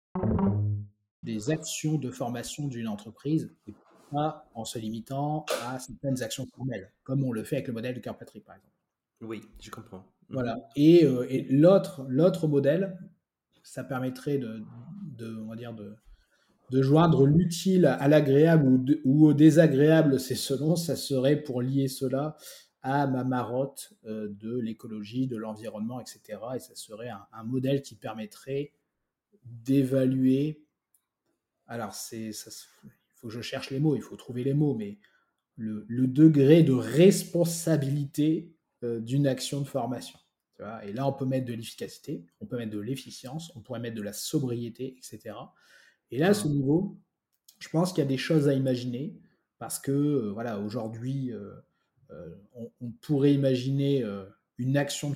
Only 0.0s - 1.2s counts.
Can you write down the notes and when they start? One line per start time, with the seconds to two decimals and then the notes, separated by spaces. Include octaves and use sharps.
0.15 F#3
0.23 A2
0.31 F2
0.39 G3
0.46 G#2